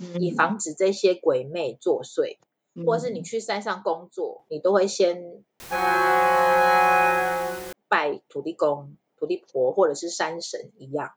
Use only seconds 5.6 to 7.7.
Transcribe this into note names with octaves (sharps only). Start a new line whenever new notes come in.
F3 F#3 F#4 G#5